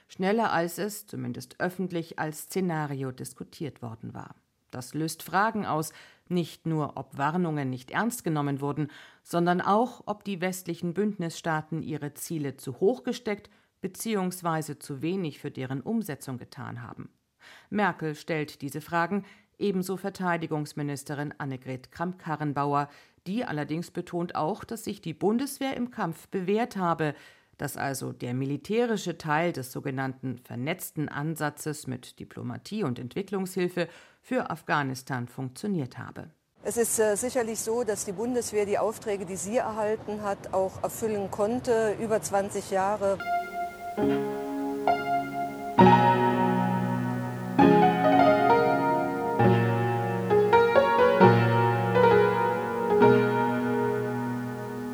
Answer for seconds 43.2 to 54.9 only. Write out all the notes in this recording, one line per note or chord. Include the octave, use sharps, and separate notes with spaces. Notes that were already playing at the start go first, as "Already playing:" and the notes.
Already playing: F5
C#3 G#3
F5
B2 F#3 A#5
G#5
A#5
C#3 F3 G#3 G#5
F#5
D#5
F#5
F5
D#5
A#4
A#2
F#3
G#4
A#4
C#5
B4
A#2 F#3 A#4
B4
A#4
G#4
G#4
B2 G#3 A#4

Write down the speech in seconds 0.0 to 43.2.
schneller als es, zumindest öffentlich, als Szenario diskutiert worden war. Das löst Fragen aus, nicht nur ob Warnungen nicht ernst genommen wurden, sondern auch, ob die westlichen Bündnisstaaten ihre Ziele zu hoch gesteckt bzw. zu wenig für deren Umsetzung getan haben. Merkel stellt diese Fragen, ebenso Verteidigungsministerin Annegret Kramp-Karrenbauer, die allerdings betont auch, dass sich die Bundeswehr im Kampf bewährt habe, dass also der militärische Teil des sogenannten vernetzten Ansatzes mit Diplomatie und Entwicklungshilfe für Afghanistan funktioniert habe. Es ist äh, sicherlich so, dass die Bundeswehr die Aufträge, die sie erhalten hat, auch erfüllen konnte. Über 20 Jahre